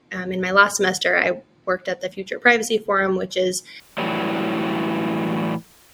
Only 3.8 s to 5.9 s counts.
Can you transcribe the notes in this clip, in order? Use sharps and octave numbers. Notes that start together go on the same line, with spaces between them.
A2 E3 F#3 G3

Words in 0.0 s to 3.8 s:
um, in my last semester, I worked at the Future Privacy Forum, which is